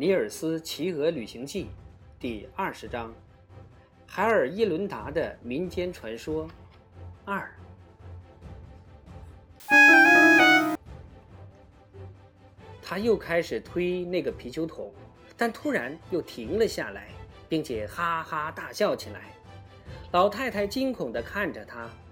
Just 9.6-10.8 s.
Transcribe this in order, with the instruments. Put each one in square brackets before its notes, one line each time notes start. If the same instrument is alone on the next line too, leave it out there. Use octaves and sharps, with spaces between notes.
[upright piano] D4 [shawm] G#5
[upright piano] E4
[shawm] G5
[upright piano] F4 [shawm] G#5
[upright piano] D#4
E4
[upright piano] D#4 [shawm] F#5